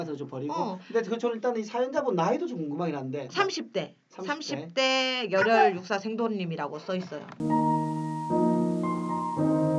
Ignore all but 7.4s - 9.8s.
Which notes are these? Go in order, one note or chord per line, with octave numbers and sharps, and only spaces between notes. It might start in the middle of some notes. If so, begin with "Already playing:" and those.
Already playing: D#3 A#3 D#4
A#5
F3 A#3 D#4
C6
A#5
D#3 C4 D#4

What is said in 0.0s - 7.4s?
같은 거좀 버리고. 어. 근데 그 저는 일단 이 사연자분 나이도 좀 궁금하긴 한데 30대. 30대. 30대 열혈 육사 생도님이라고 써 있어요.